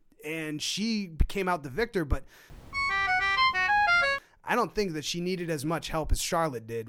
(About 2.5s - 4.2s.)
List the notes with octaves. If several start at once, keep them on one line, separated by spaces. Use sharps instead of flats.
C#6
G4
F#5
G4
C6
F#4
G#5
F5
C#5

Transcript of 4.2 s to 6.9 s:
I don't think that she needed as much help as Charlotte did.